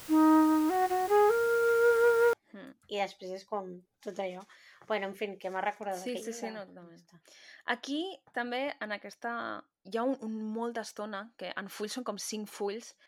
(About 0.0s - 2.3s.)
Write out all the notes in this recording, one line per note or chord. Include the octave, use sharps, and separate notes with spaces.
D#4
F#4
F#4
G#4
A#4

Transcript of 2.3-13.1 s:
Hmm. i després és com tot allò. Bueno, en fi, que m'ha recordat Sí, aquell sí, sí, no, totalment. Aquí també en aquesta... Hi ha un, un molt d'estona, que en fulls són com cinc fulls,